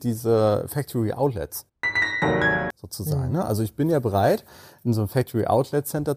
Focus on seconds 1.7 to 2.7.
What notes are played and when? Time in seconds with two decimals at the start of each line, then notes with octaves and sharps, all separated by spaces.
1.83 B6
1.95 B6
2.02 A#6
2.22 F1 D#2 D#3 F#3 A#6
2.42 G#6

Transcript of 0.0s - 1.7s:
diese Factory Outlets